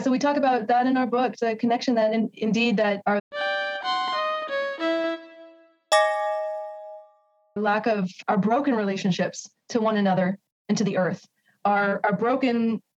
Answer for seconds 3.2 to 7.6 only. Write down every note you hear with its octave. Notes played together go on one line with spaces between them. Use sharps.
D5 G5
F#5 C6
D#5
C#5
E4 E5
D#5 G#5 D6 A#6